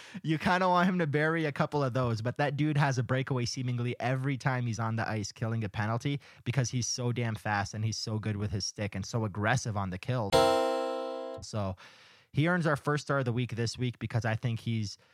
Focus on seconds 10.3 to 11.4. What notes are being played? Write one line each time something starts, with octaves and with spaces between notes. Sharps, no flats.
C4 E4 A#4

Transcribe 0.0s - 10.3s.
you kind of want him to bury a couple of those, but that dude has a breakaway seemingly every time he's on the ice killing a penalty because he's so damn fast and he's so good with his stick and so aggressive on the kill.